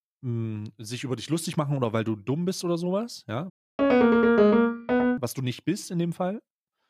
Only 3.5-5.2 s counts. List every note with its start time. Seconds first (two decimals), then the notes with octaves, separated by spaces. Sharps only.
3.79 C#4
3.90 B3
4.01 A#3
4.12 A#3
4.23 A#3
4.38 G#3
4.52 A#3
4.89 B3
5.00 B3